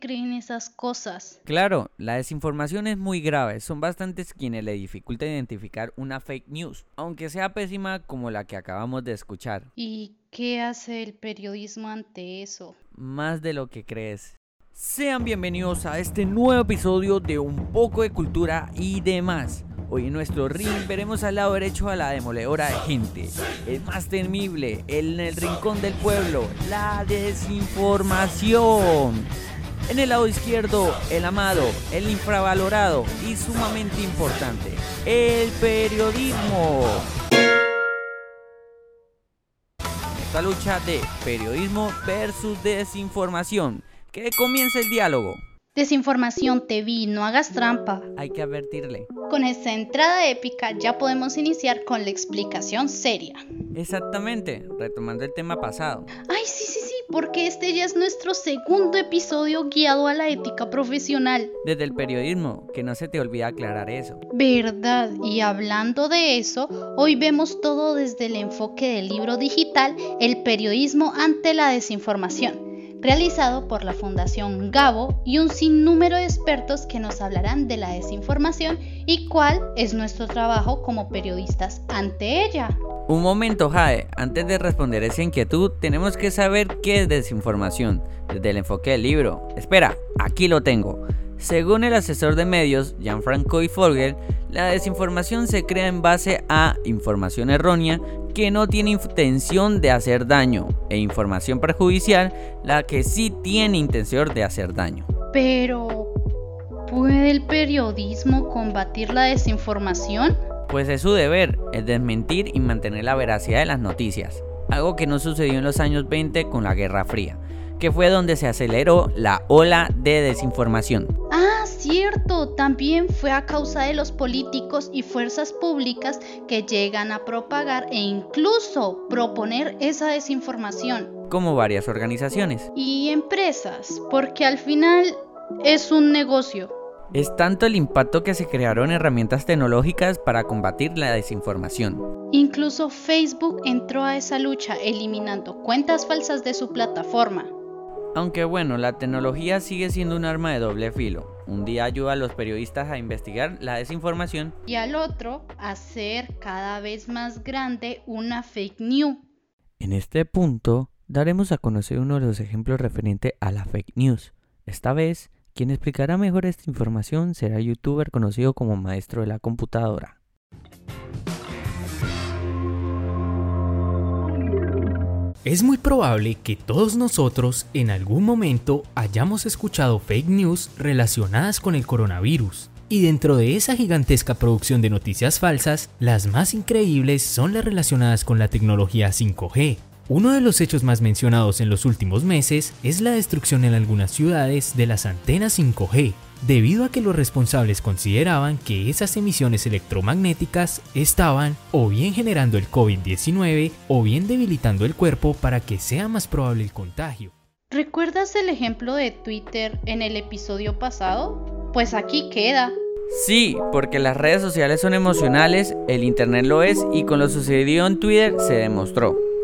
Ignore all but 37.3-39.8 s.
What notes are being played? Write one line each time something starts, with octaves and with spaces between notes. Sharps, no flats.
A#4 C#5 F5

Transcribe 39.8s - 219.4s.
Esta lucha de periodismo versus desinformación. Que comience el diálogo. Desinformación, te vi, no hagas trampa. Hay que advertirle. Con esta entrada épica ya podemos iniciar con la explicación seria. Exactamente, retomando el tema pasado. Ay, sí, sí, sí, porque este ya es nuestro segundo episodio guiado a la ética profesional. Desde el periodismo, que no se te olvide aclarar eso. Verdad, y hablando de eso, hoy vemos todo desde el enfoque del libro digital, el periodismo ante la desinformación realizado por la Fundación Gabo y un sinnúmero de expertos que nos hablarán de la desinformación y cuál es nuestro trabajo como periodistas ante ella. Un momento, Jade, antes de responder esa inquietud, tenemos que saber qué es desinformación desde el enfoque del libro. Espera, aquí lo tengo. Según el asesor de medios, Gianfranco y Folger, la desinformación se crea en base a información errónea que no tiene intención de hacer daño e información perjudicial la que sí tiene intención de hacer daño. Pero, ¿puede el periodismo combatir la desinformación? Pues es su deber, es desmentir y mantener la veracidad de las noticias, algo que no sucedió en los años 20 con la Guerra Fría que fue donde se aceleró la ola de desinformación. Cierto, también fue a causa de los políticos y fuerzas públicas que llegan a propagar e incluso proponer esa desinformación. Como varias organizaciones. Y empresas, porque al final es un negocio. Es tanto el impacto que se crearon herramientas tecnológicas para combatir la desinformación. Incluso Facebook entró a esa lucha eliminando cuentas falsas de su plataforma. Aunque bueno, la tecnología sigue siendo un arma de doble filo. Un día ayuda a los periodistas a investigar la desinformación y al otro a hacer cada vez más grande una fake news. En este punto daremos a conocer uno de los ejemplos referente a la fake news. Esta vez, quien explicará mejor esta información será el youtuber conocido como Maestro de la Computadora. Es muy probable que todos nosotros en algún momento hayamos escuchado fake news relacionadas con el coronavirus. Y dentro de esa gigantesca producción de noticias falsas, las más increíbles son las relacionadas con la tecnología 5G, uno de los hechos más mencionados en los últimos meses es la destrucción en algunas ciudades de las antenas 5G, debido a que los responsables consideraban que esas emisiones electromagnéticas estaban o bien generando el COVID-19 o bien debilitando el cuerpo para que sea más probable el contagio. ¿Recuerdas el ejemplo de Twitter en el episodio pasado? Pues aquí queda. Sí, porque las redes sociales son emocionales, el Internet lo es y con lo sucedido en Twitter se demostró.